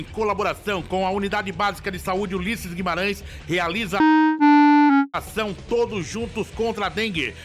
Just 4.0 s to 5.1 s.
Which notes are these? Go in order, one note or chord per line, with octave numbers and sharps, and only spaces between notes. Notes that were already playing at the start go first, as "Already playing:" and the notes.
Already playing: D#4
D4
C#4